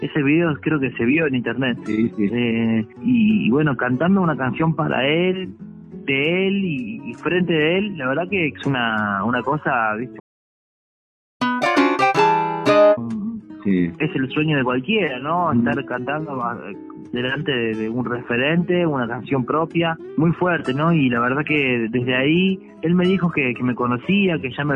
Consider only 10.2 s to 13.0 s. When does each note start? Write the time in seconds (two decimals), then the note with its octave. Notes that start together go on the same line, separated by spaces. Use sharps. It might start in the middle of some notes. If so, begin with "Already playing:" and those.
11.41 B3
11.62 F4 C#5 D5 F#5
11.76 C#4 D4 F4 F#4 C5
11.99 G4 C5 G5
12.14 E3 G3 G#4 A5
12.66 G#3 D4 G#4 A4 D#5